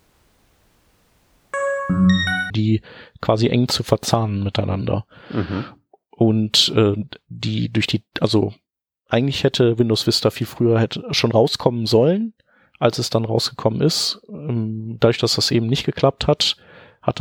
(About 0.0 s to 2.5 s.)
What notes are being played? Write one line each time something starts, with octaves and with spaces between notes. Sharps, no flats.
C#5
F#2
A#6
F#5